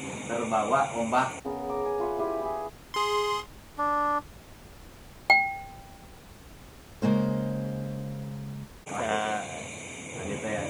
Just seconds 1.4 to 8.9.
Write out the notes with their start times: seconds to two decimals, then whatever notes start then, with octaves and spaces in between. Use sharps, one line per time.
1.45 C#3 B3 A#4
1.69 A#5 D6
1.86 G#5
2.00 F4 B4 E5 F#5
2.18 E4 G4 G#5
2.40 E4 G#4
2.94 G#4 C6
3.78 D4
5.30 G5
7.02 C#3 G#3 A#3 C5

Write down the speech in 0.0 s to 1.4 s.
Terbawa ombak.